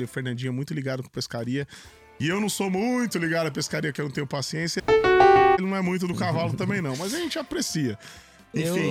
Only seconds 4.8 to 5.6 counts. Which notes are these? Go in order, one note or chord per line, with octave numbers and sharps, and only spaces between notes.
A4
F#4
G4
F#4